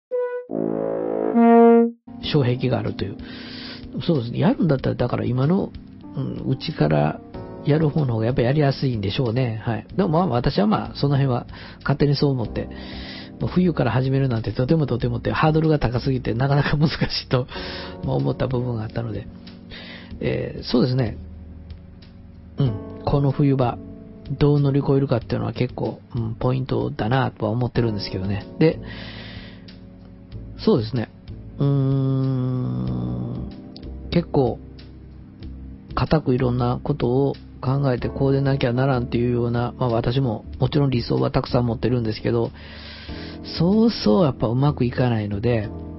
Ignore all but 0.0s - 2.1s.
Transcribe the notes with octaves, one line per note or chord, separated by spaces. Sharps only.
B4
A1
A#3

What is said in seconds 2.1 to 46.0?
障壁があるという。そうですね。やるんだったら、だから今の、うん、うちからやる方の方がやっぱりやりやすいんでしょうね。はい。でもまあ私はまあその辺は勝手にそう思って、冬から始めるなんてとてもとてもってハードルが高すぎてなかなか難しいと思った部分があったので、えー、そうですね。うん、この冬場、どう乗り越えるかっていうのは結構、うん、ポイントだなとは思ってるんですけどね。で、そうですね。うーん、結構、固くいろんなことを考えてこうでなきゃならんっていうような、まあ私ももちろん理想はたくさん持ってるんですけど、そうそうやっぱうまくいかないので、